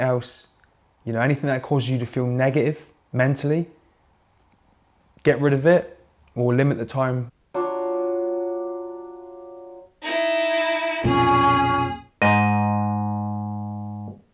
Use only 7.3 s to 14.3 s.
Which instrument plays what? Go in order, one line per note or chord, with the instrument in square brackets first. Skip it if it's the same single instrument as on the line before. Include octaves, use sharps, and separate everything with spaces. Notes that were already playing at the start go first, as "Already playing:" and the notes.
[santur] F#3 D4 F4
[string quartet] D#4 E4
[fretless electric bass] B1 F2 A#2 [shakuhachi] C#4 [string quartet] G#4
[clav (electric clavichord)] G#2 D#5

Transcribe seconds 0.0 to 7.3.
else, you know, anything that causes you to feel negative mentally. Get rid of it or limit the time